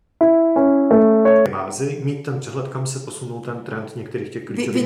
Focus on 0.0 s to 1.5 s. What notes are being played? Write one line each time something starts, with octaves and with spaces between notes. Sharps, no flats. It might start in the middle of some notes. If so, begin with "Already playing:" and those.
E4
C#4
A3
C#5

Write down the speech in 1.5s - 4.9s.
bázi, mít ten přehled, kam se posunul ten trend některých těch klíčových